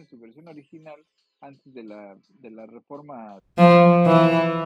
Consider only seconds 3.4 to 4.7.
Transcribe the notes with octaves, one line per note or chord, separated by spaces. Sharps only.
F3
E3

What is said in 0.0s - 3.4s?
en su versión original, antes de la, de la reforma